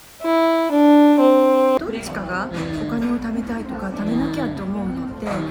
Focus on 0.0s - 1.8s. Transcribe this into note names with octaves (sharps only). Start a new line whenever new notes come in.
E4
D4
C4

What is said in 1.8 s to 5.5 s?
どっちかがお金を貯めたいとか貯めなきゃって思うのって